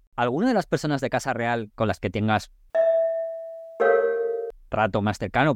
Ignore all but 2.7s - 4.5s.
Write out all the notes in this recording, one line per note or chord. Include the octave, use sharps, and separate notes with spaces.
E5
G4 A4 A#4 C#5 F5